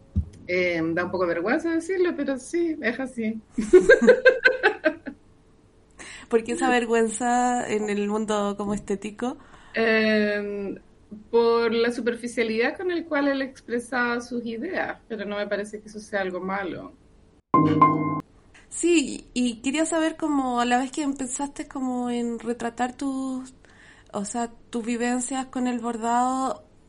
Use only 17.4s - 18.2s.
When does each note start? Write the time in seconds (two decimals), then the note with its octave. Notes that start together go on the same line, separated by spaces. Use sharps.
17.54 G#1 G2 D#3 C6
17.81 C6